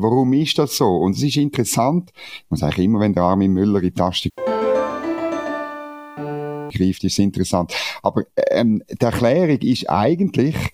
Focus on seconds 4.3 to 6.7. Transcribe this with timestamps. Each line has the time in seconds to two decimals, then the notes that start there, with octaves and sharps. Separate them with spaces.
4.38 C5
4.47 A3 A4
4.61 C4 C5
4.75 D4 D5
4.89 D4 D5
5.03 E4 E5
5.18 E4 E5
5.32 D4 D5
5.46 D4 D5
6.17 D3 D4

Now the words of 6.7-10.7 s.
greift, ist es interessant, aber ähm, die Erklärung ist eigentlich,